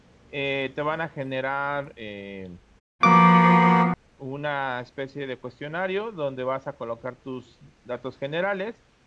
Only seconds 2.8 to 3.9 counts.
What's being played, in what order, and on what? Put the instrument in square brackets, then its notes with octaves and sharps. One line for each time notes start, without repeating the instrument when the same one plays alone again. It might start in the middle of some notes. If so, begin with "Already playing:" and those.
[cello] F3 [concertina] A#3 B3 F#4 [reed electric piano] D6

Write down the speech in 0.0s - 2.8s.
eh, te van a generar eh,